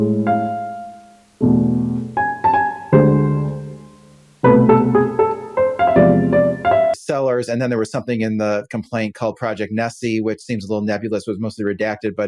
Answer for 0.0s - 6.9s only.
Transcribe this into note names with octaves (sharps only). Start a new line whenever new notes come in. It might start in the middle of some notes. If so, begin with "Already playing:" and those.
Already playing: A2 G#3
F5
E2 B2 A3
G#5
A5
G#5
D2 D3 G#3 C5
C2 B2 A3 B4
A4
G#4
A4
C5
F5
E5
E2 C3 F3 G#3 D5
D5
F5
E5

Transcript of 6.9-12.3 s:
sellers. And then there was something in the complaint called Project Nessie, which seems a little nebulous, was mostly redacted, but